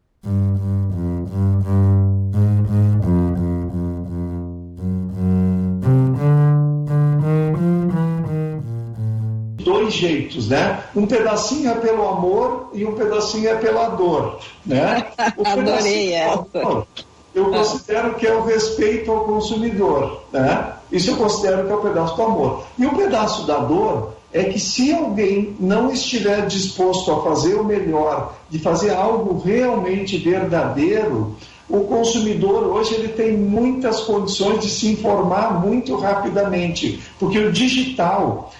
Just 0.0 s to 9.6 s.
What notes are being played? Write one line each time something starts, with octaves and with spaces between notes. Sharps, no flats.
G2
G2
F2
G2
G2
G#2
G#2
F2
F2
F2
F2
F#2
F#2
C3
D3
D3
D#3
F3
E3
D#3
A#2
A2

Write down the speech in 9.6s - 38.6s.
dois jeitos, né? Um pedacinho é pelo amor e um pedacinho é pela dor, né? Adorei essa. eu considero que é o respeito ao consumidor, né? Isso eu considero que é o um pedaço do amor. E o um pedaço da dor é que se alguém não estiver disposto a fazer o melhor, de fazer algo realmente verdadeiro, o consumidor hoje ele tem muitas condições de se informar muito rapidamente, porque o digital